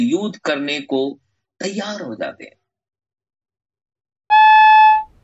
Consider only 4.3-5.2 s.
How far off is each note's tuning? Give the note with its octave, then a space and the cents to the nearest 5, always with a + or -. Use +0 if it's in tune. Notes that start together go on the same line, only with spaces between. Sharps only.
A5 -30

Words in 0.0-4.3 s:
युद्ध करने को तैयार हो जाते हैं।